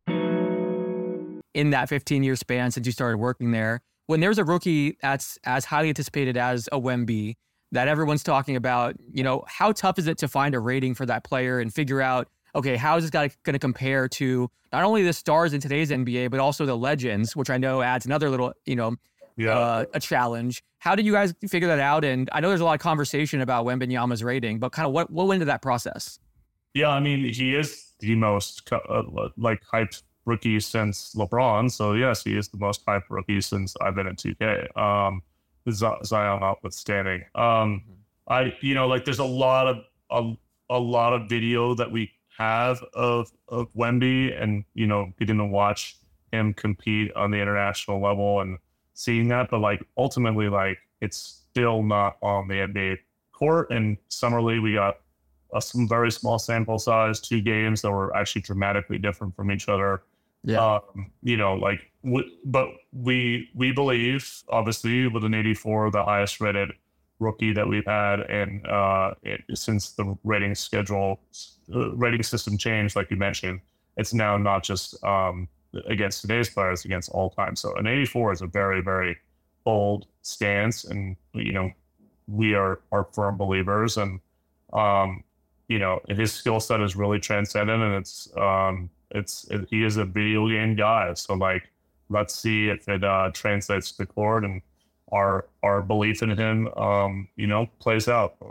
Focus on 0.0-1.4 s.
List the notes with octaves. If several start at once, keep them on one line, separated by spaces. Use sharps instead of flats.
F3 F#3 A3 D#4 B4 C#5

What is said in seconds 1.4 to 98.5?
in that 15 year span since you started working there. When there's a rookie that's as highly anticipated as a Wemby that everyone's talking about, you know, how tough is it to find a rating for that player and figure out, okay, how is this guy going to compare to not only the stars in today's NBA, but also the legends, which I know adds another little, you know, Yeah. uh, a challenge. How did you guys figure that out? And I know there's a lot of conversation about Wembanyama's rating, but kind of what, what went into that process? Yeah, I mean, he is the most uh, like hyped rookie since LeBron. So yes, he is the most hyped rookie since I've been at 2K. Um, Zion notwithstanding. Um, I you know like there's a lot of a, a lot of video that we have of of Wemby and you know getting to watch him compete on the international level and seeing that, but like ultimately like it's still not on the NBA court. And summer league we got a some very small sample size, two games that were actually dramatically different from each other. Um, you know, like, w- but we we believe obviously with an 84, the highest rated rookie that we've had, and uh, it, since the rating schedule, uh, rating system changed, like you mentioned, it's now not just um, against today's players, against all time. So an 84 is a very very bold stance, and you know, we are are firm believers, and um, you know, his skill set is really transcendent, and it's um, it's it, he is a video game guy. So like, let's see if it uh, translates to the court and our our belief in him, um, you know, plays out.